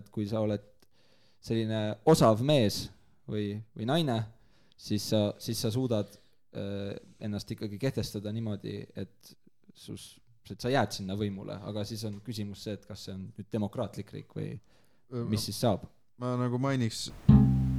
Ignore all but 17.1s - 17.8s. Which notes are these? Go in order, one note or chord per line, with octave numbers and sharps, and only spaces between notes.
C2 C3 G#3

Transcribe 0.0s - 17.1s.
et kui sa oled selline osav mees või, või naine, siis sa, siis sa suudad äh, ennast ikkagi kehtestada niimoodi, et sus, et sa jääd sinna võimule, aga siis on küsimus see, et kas see on nüüd demokraatlik riik või mis siis saab. Ma nagu mainiks